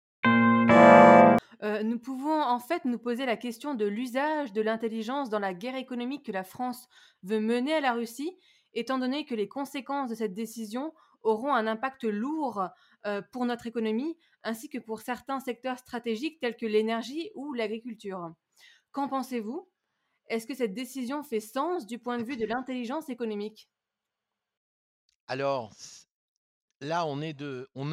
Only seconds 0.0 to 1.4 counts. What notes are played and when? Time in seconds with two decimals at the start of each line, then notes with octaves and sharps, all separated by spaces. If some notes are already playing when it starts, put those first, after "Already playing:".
0.25 A#2 C5
0.69 E3 F3 G3 G#3 E4 D5